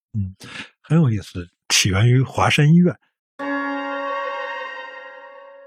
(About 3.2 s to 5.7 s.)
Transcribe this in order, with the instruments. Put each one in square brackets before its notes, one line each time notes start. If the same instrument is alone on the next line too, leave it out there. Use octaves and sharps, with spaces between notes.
[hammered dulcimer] C#4 [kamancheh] C5 A#5